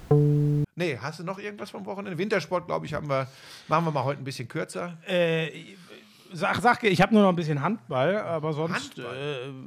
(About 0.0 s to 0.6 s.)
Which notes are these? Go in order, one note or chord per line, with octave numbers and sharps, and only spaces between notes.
D3